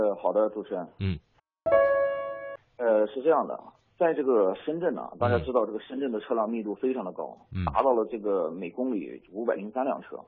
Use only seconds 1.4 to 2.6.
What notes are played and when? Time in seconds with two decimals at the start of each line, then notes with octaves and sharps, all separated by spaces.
1.66 E5
1.72 C#5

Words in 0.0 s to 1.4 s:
好的，主持人。嗯。